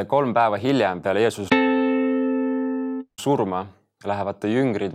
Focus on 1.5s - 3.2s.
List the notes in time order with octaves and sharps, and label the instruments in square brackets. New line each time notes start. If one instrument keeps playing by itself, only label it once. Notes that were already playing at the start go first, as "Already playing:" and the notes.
[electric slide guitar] C4 A4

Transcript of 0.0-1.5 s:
kolm päeva hiljem peale Jeesuse